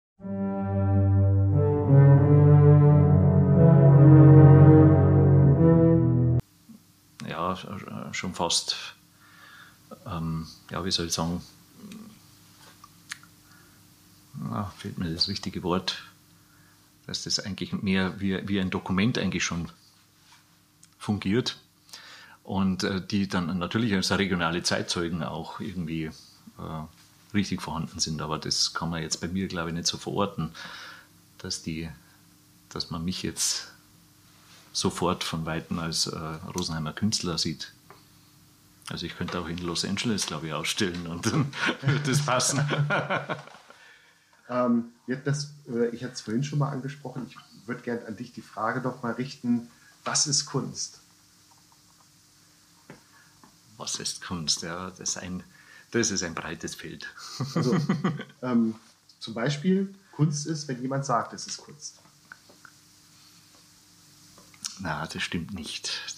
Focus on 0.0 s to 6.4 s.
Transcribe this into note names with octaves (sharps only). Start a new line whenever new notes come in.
G2 G3
D3
C#3
D3
F#2 C#3
E3
D#3
E2 B2 E3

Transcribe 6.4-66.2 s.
ja, schon fast, ähm, ja, wie soll ich sagen, ja, fehlt mir das richtige Wort, dass das eigentlich mehr wie, wie ein Dokument eigentlich schon fungiert und äh, die dann natürlich als regionale Zeitzeugen auch irgendwie äh, richtig vorhanden sind. Aber das kann man jetzt bei mir, glaube ich, nicht so verorten, dass, die, dass man mich jetzt sofort von Weitem als äh, Rosenheimer Künstler sieht. Also ich könnte auch in Los Angeles, glaube ich, ausstellen und dann würde das passen. ähm, das, ich hatte es vorhin schon mal angesprochen. Ich würde gerne an dich die Frage doch mal richten, was ist Kunst? Was ist Kunst? Ja, das ist ein, das ist ein breites Feld. Also, ähm, zum Beispiel, Kunst ist, wenn jemand sagt, es ist Kunst. Na, das stimmt nicht.